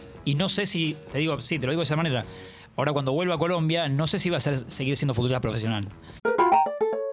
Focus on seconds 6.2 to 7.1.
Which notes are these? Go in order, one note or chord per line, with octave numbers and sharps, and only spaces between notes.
A#4 B4
F4 F#4 G5 B5
G5 A#5
D5
A4
C#5